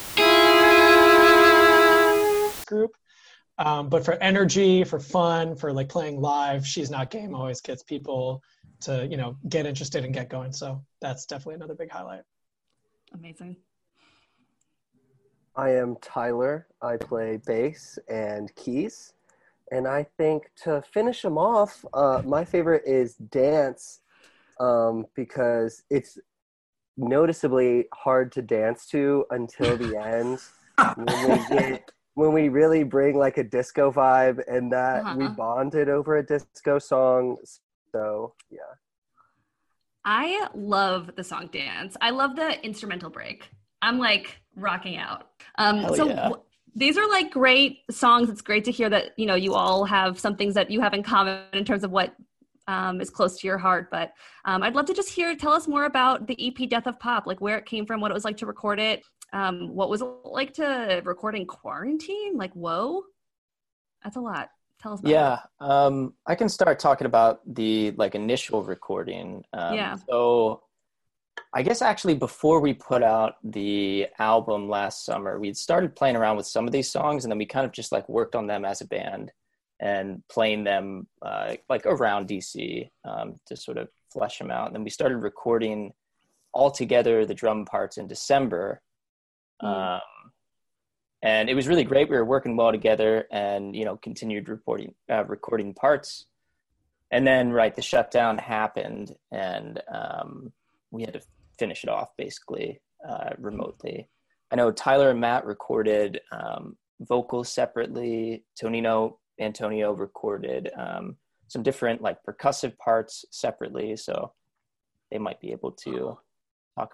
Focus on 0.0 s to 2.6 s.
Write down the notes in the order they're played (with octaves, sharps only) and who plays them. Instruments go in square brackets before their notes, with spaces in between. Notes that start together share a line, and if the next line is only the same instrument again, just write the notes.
[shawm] E4 [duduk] F4 [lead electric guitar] G#4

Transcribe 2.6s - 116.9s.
group. Um, but for energy, for fun, for like playing live, she's not game always gets people to you know get interested and get going. So that's definitely another big highlight. Amazing. I am Tyler. I play bass and keys. And I think to finish them off, uh, my favorite is dance um, because it's noticeably hard to dance to until the end when they get when we really bring like a disco vibe and that we Uh-huh. bonded over a disco song. So yeah. I love the song Dance. I love the instrumental break. I'm like rocking out. Um, Hell so yeah. w- these are like great songs. It's great to hear that you know you all have some things that you have in common in terms of what um, is close to your heart. But um, I'd love to just hear tell us more about the EP Death of Pop, like where it came from, what it was like to record it, um, what was it like to record in quarantine. Like whoa, that's a lot. Tell us. About Yeah, um, I can start talking about the like initial recording. Um, Yeah. So, I guess actually before we put out the album last summer, we'd started playing around with some of these songs, and then we kind of just like worked on them as a band and playing them uh, like around DC um, to sort of flesh them out. And then we started recording all together the drum parts in December. Mm. Um, and it was really great. We were working well together, and you know, continued reporting, uh, recording parts. And then, right, the shutdown happened, and um, we had to finish it off basically uh, remotely. I know Tyler and Matt recorded um, vocals separately. Tonino Antonio recorded um, some different like percussive parts separately, so they might be able to talk